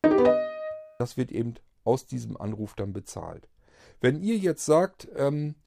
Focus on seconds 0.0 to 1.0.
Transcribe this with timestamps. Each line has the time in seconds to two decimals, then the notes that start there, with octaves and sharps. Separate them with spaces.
0.04 D#4
0.11 G4
0.18 B3
0.25 D#5